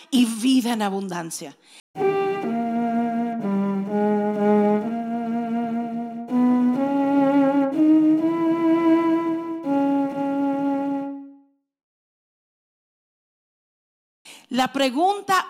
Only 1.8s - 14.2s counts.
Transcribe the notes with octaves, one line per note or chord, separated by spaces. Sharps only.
G4
A#3
G3
G#3
G#3
A#3
B3
C#4
D#4
E4
C#4
C#4